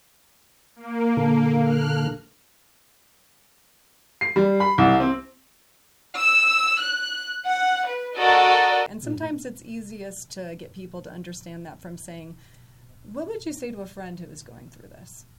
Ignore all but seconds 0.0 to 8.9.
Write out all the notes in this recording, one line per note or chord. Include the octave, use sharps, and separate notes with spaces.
A#3
A#2 D3 A4
F6 F#6
C7
G3
B5
C2
C4
E6
F#6
F#5
B4
F#4 A4 A#4 D5 D#5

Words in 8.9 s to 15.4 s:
And sometimes it's easiest to get people to understand that from saying, what would you say to a friend who is going through this?